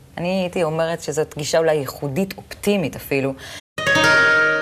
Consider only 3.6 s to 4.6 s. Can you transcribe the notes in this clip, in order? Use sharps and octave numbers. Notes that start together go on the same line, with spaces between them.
D#5
C#5
D#4
A#4